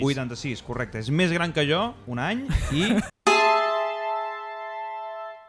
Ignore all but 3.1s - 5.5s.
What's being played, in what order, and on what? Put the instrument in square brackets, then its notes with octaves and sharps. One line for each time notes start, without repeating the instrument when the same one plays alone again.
[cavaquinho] G#4 [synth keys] E5 A5 C6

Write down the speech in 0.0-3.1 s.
86, correcte. És més gran que jo, un any, i